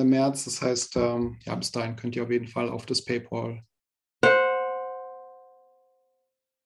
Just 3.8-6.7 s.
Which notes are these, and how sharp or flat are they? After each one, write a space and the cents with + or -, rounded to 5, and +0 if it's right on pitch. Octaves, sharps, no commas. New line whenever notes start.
C5 +0 F#5 -15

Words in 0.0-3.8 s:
März. Das heißt, ähm, ja, bis dahin könnt ihr auf jeden Fall auf das PayPal